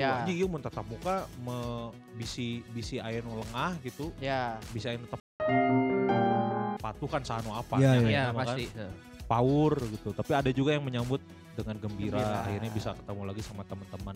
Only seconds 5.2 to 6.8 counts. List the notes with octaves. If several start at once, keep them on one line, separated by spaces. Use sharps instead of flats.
D#5
C3 F5
C3
G3
A#2 G5
G#3
G#3